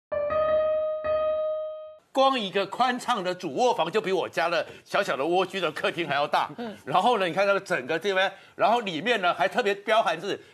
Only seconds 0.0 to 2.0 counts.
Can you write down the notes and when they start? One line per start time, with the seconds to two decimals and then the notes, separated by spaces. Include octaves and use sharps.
0.12 D5
0.30 D#5
0.48 D#5
1.04 D#5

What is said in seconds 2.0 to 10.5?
光一个宽敞的主卧房就比我家的小小的蜗居的客厅还要大，嗯，然后呢，你看它的整个这边，然后里面呢还特别标含是